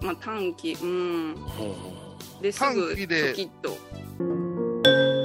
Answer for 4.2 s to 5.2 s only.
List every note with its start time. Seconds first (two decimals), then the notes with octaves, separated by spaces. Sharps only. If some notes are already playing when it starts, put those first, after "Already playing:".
Already playing: F3 C#4
4.30 F3
4.57 A#3
4.84 C#3 C5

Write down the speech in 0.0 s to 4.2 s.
まあ短期。うん。ほうほう。ですぐ短期で